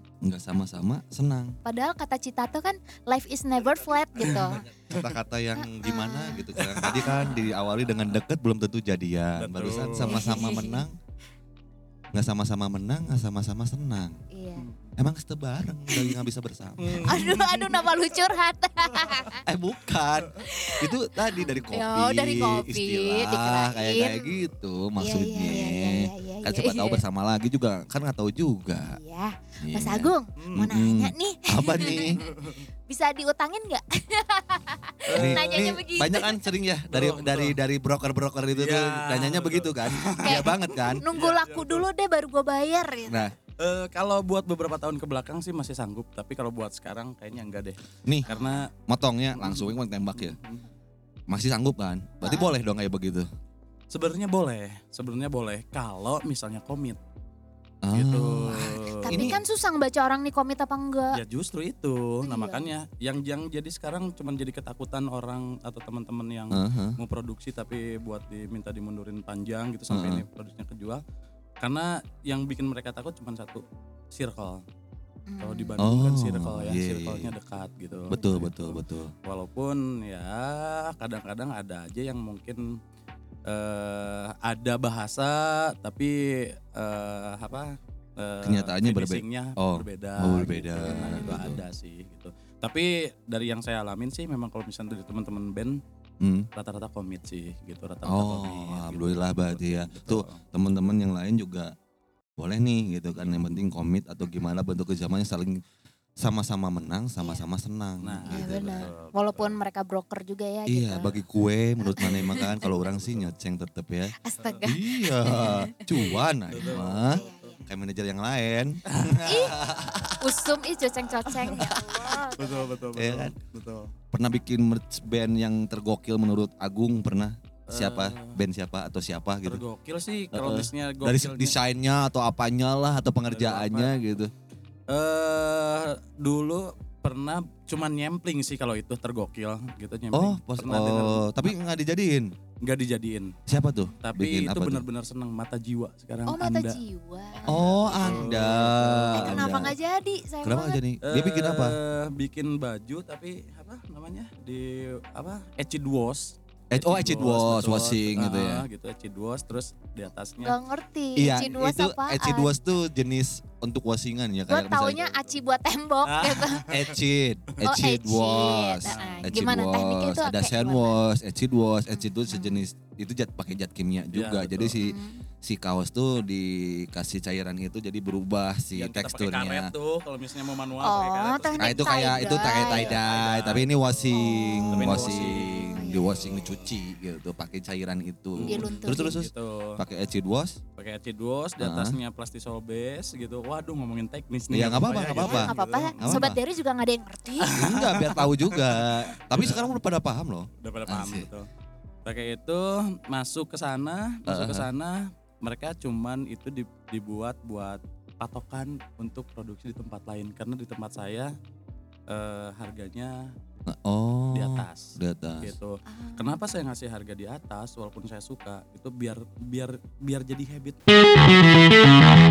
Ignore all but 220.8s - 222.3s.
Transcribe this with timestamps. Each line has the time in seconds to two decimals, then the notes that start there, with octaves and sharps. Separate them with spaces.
220.88 G#3
221.04 G#4
221.16 D2
221.28 F#3
221.42 E3
221.55 E3
221.71 A3
221.84 C#3
222.01 D#2
222.15 E2